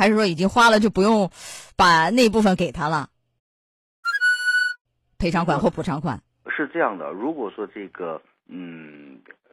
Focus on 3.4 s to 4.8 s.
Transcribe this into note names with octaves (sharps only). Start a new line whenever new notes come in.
F6
G#6
F#6